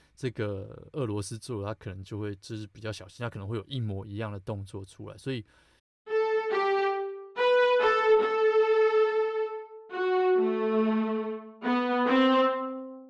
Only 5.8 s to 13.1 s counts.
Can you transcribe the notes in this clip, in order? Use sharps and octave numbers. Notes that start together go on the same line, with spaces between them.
A4
G4
B4
A4
A4
F#4
A3
B3
C4